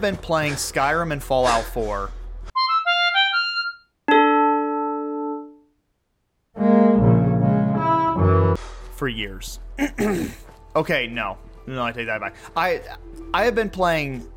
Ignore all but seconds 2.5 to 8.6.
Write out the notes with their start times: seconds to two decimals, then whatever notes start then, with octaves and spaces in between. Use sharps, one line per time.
2.55 C6
2.68 E6
2.85 F5
3.14 G5
3.32 F6
4.08 D4 A4
6.57 G#3 A#3
7.00 A#1 C#3
7.40 C#3 G#3
7.78 E4
8.16 F#2 E3